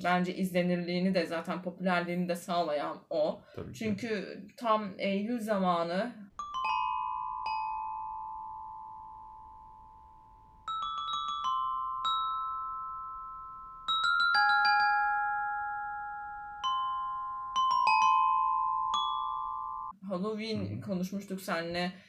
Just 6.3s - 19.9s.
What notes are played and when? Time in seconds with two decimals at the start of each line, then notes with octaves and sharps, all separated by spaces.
6.39 D6
6.54 C6
6.65 A5
6.69 B5
7.46 A5
10.68 E6
10.82 D6
10.98 D6
11.08 E6
11.13 D6
11.28 D6
11.44 C6
12.05 E6
13.88 E6
14.04 F6
14.20 F6
14.35 G#5 G#6
14.49 F6
14.65 G#5 G#6
14.80 G#5 G#6
16.64 C6
17.56 C6
17.71 B5
17.87 A5
18.02 C6
18.94 D6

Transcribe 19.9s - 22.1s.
Halloween Hı hı. konuşmuştuk seninle.